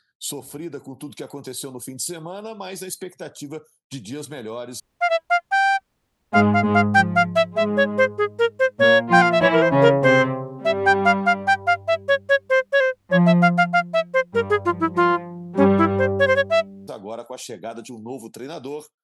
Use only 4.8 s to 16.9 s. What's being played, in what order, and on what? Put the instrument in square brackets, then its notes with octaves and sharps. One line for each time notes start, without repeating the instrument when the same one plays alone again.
[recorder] F5
E5
F5
G5
[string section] G#2 G#3 [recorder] F5
[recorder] F5
[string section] G#2 G#3
[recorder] F5
[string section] F3 [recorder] G5
[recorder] F5
E5
[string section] G#2 G#3 [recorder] E5
[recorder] C#5
C5
G#4
A#4
C5
[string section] A#2 A#3 [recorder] C#5
[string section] F3 F4 [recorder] G5
[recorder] F5
E5
[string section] E3 E4 [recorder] C#5
[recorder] A#4
C5
[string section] C#3 C#4
[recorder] A#4
[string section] C3 C4 [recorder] C5
[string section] G2 G3 [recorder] E5
[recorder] G5
F5
F5
G5
F5
E5
C#5
C#5
C5
C#5
C5
[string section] F3 [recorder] C#5
[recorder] E5
F5
F5
F5
E5
C5
[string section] G2 G3 [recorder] A#4
[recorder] G#4
[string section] F3 [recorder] F4
[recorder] E4
[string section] F3 [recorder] F4
[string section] G2 G3 [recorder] C#4
[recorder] E4
C5
C#5
C5
C#5
E5